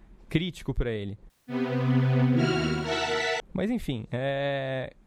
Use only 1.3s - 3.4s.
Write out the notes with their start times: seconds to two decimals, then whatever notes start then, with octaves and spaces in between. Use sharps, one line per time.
1.47 C3 B3
2.32 D#2 E4 F#4 F6
2.81 A#4 E5 F#5 A5 B6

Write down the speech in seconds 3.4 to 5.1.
Mas enfim, é...